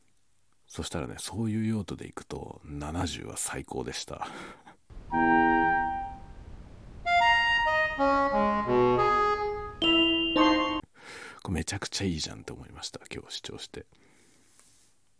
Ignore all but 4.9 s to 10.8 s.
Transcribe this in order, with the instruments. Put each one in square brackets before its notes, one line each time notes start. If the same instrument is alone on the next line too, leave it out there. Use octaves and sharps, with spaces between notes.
[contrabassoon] E2 [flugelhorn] G5 [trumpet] A#5
[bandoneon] F5
A#5
D#5
C#4
G#3
B2
G#4
[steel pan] E4 E5 [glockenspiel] F7 G7
[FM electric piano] D#4 A5 C#6 [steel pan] C5 D#5 C6